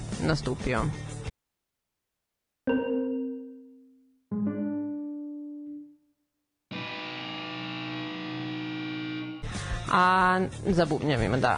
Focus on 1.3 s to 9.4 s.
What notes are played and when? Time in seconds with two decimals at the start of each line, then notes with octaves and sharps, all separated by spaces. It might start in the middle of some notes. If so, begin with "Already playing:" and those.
2.67 C4 A#4
4.31 G#2 G#3
4.47 D4
6.72 D#4 B4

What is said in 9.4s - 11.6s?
a za bubnjavima, da.